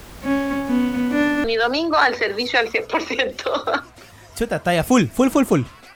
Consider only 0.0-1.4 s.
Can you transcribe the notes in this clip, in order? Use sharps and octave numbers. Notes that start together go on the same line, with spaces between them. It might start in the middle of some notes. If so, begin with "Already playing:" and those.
C#4
B3
D4